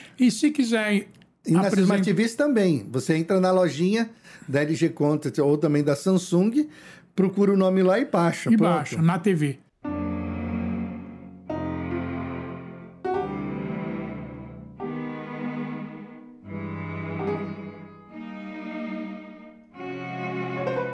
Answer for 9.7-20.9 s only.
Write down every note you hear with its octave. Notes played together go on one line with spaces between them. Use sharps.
F2 C#3 F#3 A#3 D4
F2 C3 F3 A3 D#4
F4
F#4
D2 C3 E3 G3 G4
D#3 G#3 B3 G4
G2 E3 G#3
G4
G#4
G3 A#3 D#4
C3 F3 G#3 C#4 F#4
C#5
C5
B4